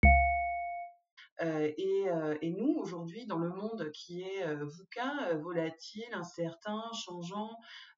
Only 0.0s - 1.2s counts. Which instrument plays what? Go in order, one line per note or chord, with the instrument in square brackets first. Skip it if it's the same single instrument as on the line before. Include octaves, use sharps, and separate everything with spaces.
[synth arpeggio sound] C#2 [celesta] F5 C#7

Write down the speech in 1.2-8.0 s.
Et, et, nous, aujourd'hui, dans le monde qui est VUCA, volatile, incertain, changeant,